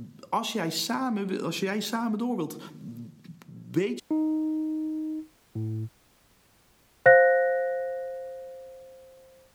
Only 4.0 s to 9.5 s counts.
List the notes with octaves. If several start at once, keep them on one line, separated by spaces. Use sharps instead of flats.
D#4
A2
C5 F5 F#6 A#6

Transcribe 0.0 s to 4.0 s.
als jij samen, als jij samen door wilt, weet